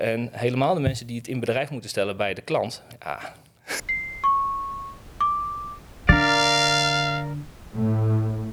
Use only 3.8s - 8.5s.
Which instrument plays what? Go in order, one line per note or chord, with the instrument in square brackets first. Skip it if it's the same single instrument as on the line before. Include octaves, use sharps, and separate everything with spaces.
[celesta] C7
C#6
D6
[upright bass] D3 [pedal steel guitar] A#4 D5 [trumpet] F5
[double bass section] A2